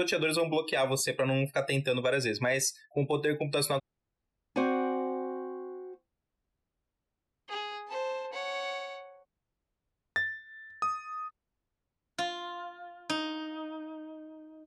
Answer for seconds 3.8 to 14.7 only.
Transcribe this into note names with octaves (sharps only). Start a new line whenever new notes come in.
C4 F#4 C5 D5 F#5 G#5
G#4
C5 A5
C#5 F#5
A6
D#6
F4
D#4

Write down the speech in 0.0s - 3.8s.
roteadores vão bloquear você para não ficar tentando várias vezes, mas com o poder computacional